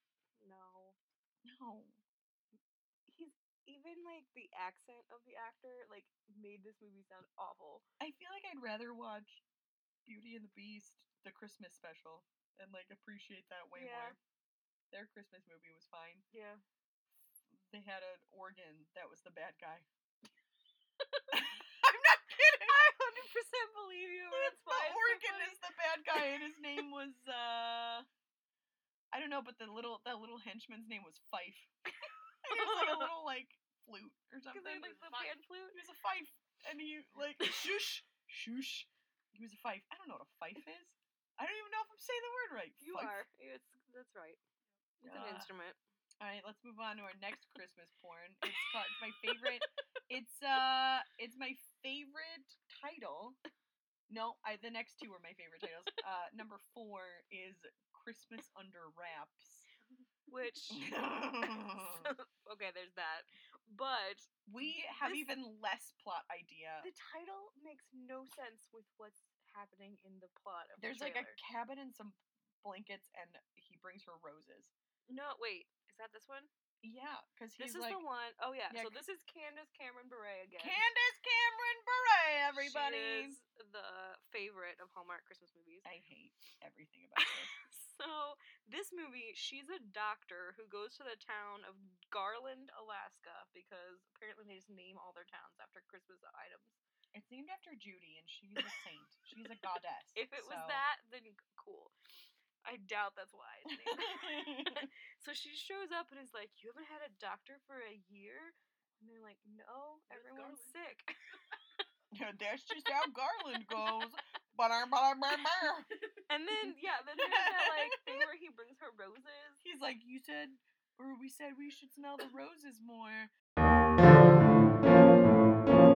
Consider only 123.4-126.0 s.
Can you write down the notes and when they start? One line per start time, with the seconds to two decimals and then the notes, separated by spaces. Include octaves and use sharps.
123.57 D#2
123.98 F3
124.03 D3
124.40 A2
124.83 F3 A#3 C#4
125.25 A2
125.67 F3 A#3 C#4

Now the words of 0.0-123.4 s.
No. No. He's even like the accent of the actor like made this movie sound awful. I feel like I'd rather watch Beauty and the Beast, the Christmas special, and like appreciate that way Yeah. more. Their Christmas movie was fine. Yeah. They had an organ that was the bad guy. I'm not kidding. I 100% believe you. That's the so organ is the bad guy, and his name was uh, I don't know, but the little that little henchman's name was Fife. he was like a little like flute or something. Like the pan flute. He was a fife, and he like shush shush. He was a fife. I don't know what a fife is. I don't even know if I'm saying the word right. You Fife. are. It's that's right. It's an instrument. All right, let's move on to our next Christmas porn. It's called it's my favorite. It's uh, it's my favorite title. No, I the next two are my favorite titles. Uh, number four is Christmas Under Wraps. Which okay, there's that. But we have This- even less plot idea. the title makes no sense with what's happening in the plot of There's the like a cabin and some blankets, and he brings her roses. No, wait. Is that this one? Yeah, because This is like the one oh yeah. Yeah, so this is Candace Cameron Bure again. Candace Cameron Bure, everybody. She is the favorite of Hallmark Christmas movies. I hate everything about this. So, this movie, she's a doctor who goes to the town of Garland, Alaska, because apparently they just name all their towns after Christmas items. It's named after Judy, and she's a saint. She's a goddess. If it was that, then cool. I doubt that's why. So she shows up and is like, "You haven't had a doctor for a year," and they're like, "No, Where's everyone's Garland?" sick." Yeah, that's just how Garland goes. And then yeah, then there's that like thing where he brings her roses. He's like, you said, or we said we should smell the roses more.